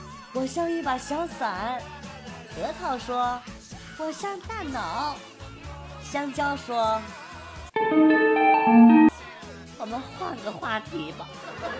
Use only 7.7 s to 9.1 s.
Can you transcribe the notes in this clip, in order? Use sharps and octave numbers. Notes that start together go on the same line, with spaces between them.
A4
D#4
A4
G5
A5
A#3
D#4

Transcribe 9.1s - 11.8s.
：“我们换个话题吧。”